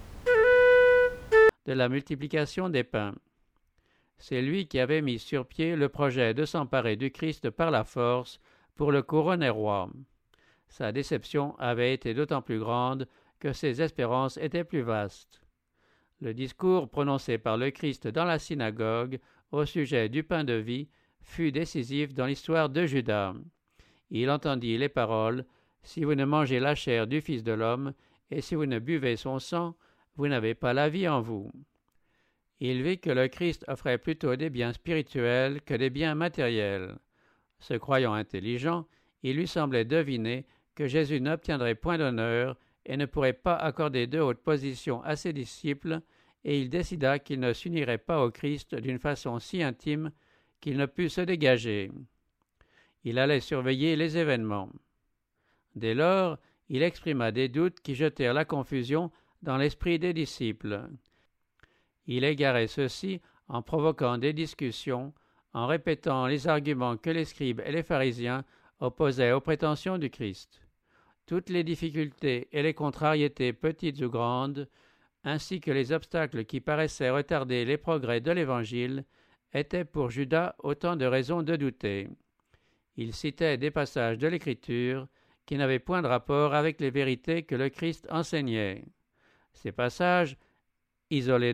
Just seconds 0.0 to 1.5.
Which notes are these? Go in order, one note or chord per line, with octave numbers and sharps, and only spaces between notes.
B4
A4
B4
A4